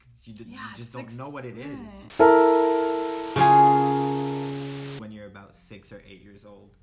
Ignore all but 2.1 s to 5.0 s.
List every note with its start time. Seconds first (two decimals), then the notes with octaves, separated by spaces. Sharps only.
2.19 E4 A4 A#4
3.36 C#3 F4 G#4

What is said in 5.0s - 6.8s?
when you're about six or eight years old.